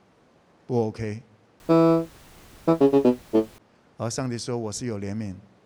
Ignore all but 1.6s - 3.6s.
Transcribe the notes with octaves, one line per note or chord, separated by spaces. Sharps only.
E3
E3
C#3
C#3
B2
A2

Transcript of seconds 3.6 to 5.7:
而上帝说我是有怜悯、